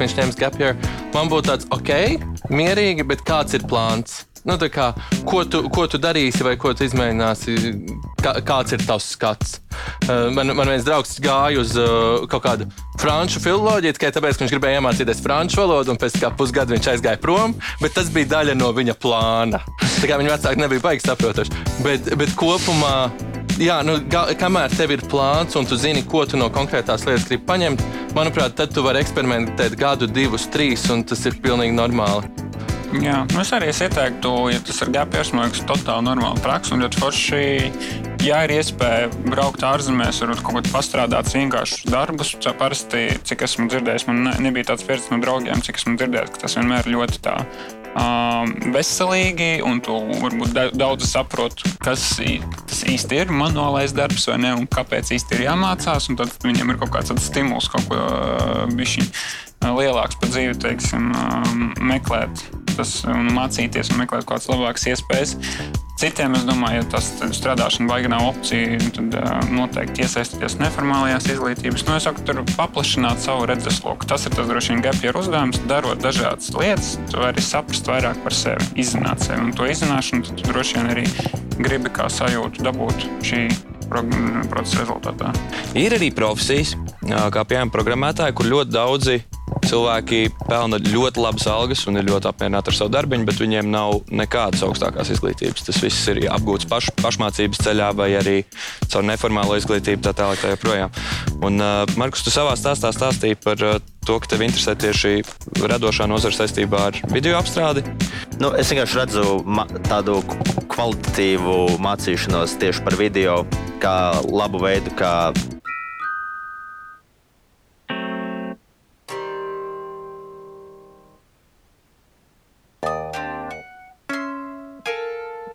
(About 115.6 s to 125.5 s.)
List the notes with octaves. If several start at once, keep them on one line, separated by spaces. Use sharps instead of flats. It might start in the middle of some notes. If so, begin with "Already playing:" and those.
E6 F6 A#6 B6 D7 D#7
D#6 F#6 G6
F#3 A3 C4
D#3 G3 C4
D#2 D5 D#6
C4 D4 G4
F#5
C#4 E5 C6
A4 A#4 F5 G#5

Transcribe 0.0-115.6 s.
viņš ņems gapjā, man būtu tāds ok, mierīgi, bet kāds ir plāns? Nu, kā, ko, tu, ko tu darīsi, vai ko tu izmēģināsi? Kā, kāds ir tavs skats? Uh, man, man viens draugs gāja uz uh, kaut kādu franču filoloģiju, tikai tāpēc, ka viņš gribēja iemācīties franču valodu, un pēc pusgada viņš aizgāja prom. Bet tas bija daļa no viņa plāna. Tā kā viņa vecāki nebija baigi saprotoši. Bet, bet kopumā jā, nu, kamēr tev ir plāns un tu zini, ko tu no konkrētās lietas gribi paņemt, manuprāt, tad tu vari eksperimentēt gadu, divus, trīs, un tas ir pilnīgi normāli. Jā, nu es arī ieteiktu, ja tas ir gapjers, man liekas, totāli normāla praksa. Un ļoti forši, ja ir iespēja braukt ārzemēs, varbūt kaut kādā pastrādāt vienkāršus darbus. Parasti, cik esmu dzirdējis, man nebija tāds pieredze no draugiem, cik esmu dzirdējis, ka tas vienmēr ir ļoti tā veselīgi, un tu varbūt daudz saproti, kas tas īsti ir manuālais darbs vai ne, un kāpēc īsti ir jāmācās. Tad viņiem ir kaut kāds stimuls, kaut ko uh, lielāks par dzīvi, teiksim, um, meklēt tas un mācīties un meklēt kādas labākas iespējas. Citiem, es domāju, ja tas strādāšana baigā nav opcija, tad uh, noteikti iesaistīties neformālajās izglītības. Nu, es saku, tur paplašināt savu redzesloku. Tas ir tas droši vien gapjēra uzdevums. Darot dažādas lietas, tu vari saprast vairāk par sevi, izzināt sevi. Un to izzināšanu tu droši vien arī gribi kā sajūtu dabūt šī procesa rezultātā. Ir arī profesijas, kā piemēram programmētāji, kur ļoti daudzi cilvēki pelna ļoti labas algas un ir ļoti apmierināti ar savu darbu, bet viņiem nav nekādas augstākās izglītības. Tas viss ir apgūts paš, pašmācības ceļā vai arī caur neformālo izglītību, tā tālāk. Tā joprojām. un, uh, Markus, tu savā stāstā stāstīji par uh, to, ka tev interesē tieši radošā nozara saistībā ar video apstrādi. Nu, es vienkārši redzu tādu kvalitatīvu mācīšanos tieši par video, kā labu veidu, kā